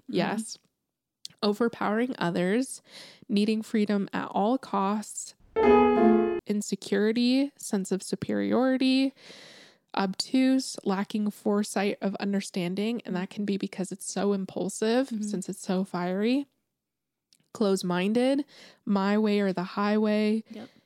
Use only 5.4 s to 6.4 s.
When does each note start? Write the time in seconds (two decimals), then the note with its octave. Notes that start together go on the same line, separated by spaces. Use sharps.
5.56 A4
5.63 B3 G#4
5.96 A3 F4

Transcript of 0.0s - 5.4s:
yes overpowering others needing freedom at all costs